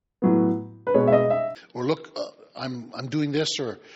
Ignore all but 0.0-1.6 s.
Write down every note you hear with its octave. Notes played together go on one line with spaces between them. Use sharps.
A2 F#3 B3
B4
B2 G#3 B3 C#5
E5
D#5
E5